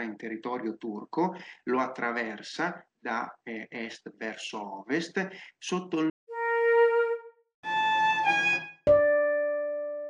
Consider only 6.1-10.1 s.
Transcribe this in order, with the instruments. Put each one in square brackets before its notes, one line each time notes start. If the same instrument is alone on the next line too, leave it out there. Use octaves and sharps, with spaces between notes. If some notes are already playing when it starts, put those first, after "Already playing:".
[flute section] A#4
[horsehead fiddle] A5
G#5
[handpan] D5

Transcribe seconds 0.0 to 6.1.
in territorio turco, lo attraversa da eh, est verso ovest sotto il